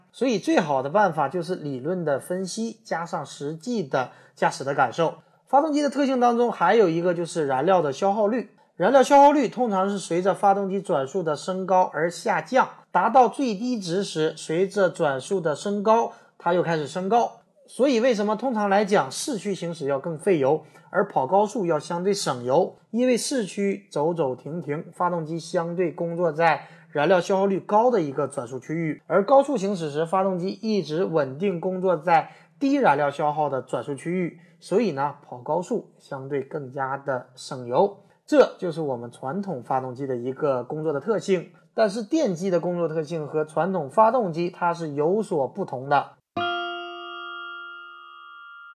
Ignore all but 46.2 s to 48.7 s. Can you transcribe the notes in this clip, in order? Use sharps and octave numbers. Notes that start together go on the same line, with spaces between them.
F4 D6 D#6 F6